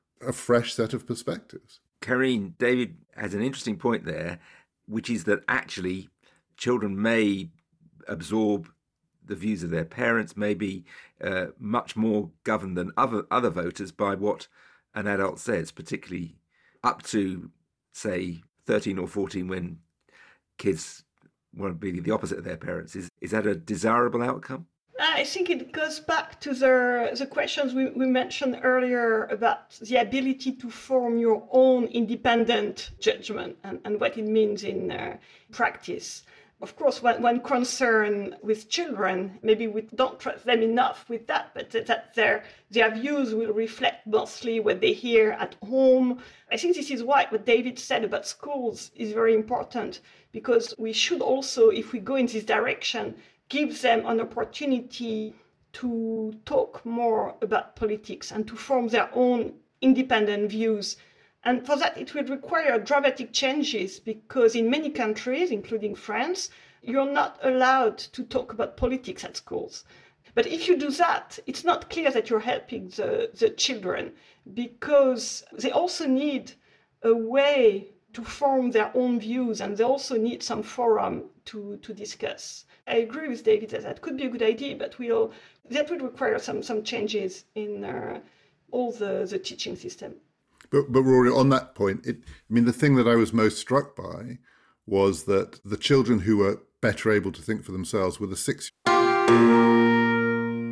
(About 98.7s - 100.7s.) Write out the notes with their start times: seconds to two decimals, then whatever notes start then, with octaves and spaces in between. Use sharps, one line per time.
98.86 F4 G4
99.28 A#2
99.49 A#4